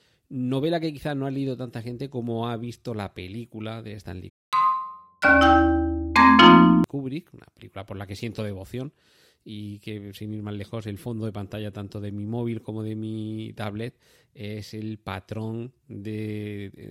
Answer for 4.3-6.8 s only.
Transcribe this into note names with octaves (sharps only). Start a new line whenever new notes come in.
C6 D#6
D#2 C#4 D5 F6 F#6
E4 G5 G6
A3 C4 A#5 D6 G#6 A#6
F3 A#3 C4 D#4 F4